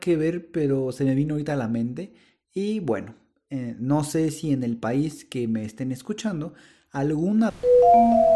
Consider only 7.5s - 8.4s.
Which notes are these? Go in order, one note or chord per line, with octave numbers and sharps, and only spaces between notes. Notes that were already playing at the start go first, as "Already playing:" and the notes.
B4
F5
A#3
E5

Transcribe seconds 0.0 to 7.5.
que ver, pero se me vino ahorita a la mente. Y bueno, eh, no sé si en el país que me estén escuchando alguna